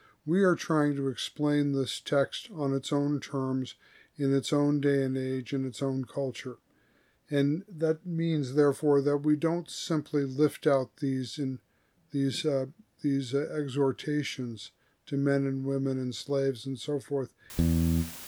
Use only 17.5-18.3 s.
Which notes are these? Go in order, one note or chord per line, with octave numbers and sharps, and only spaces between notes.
E2